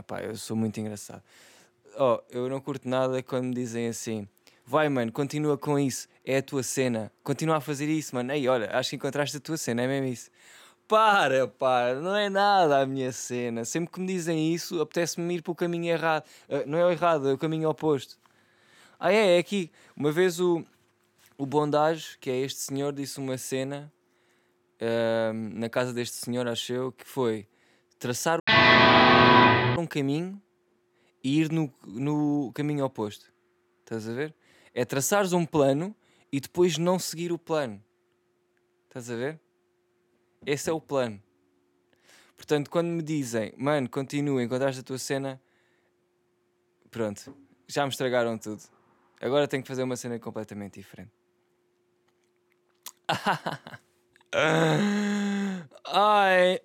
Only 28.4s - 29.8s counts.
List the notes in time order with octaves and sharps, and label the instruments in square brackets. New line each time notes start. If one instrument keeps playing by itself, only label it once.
[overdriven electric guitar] B2 A3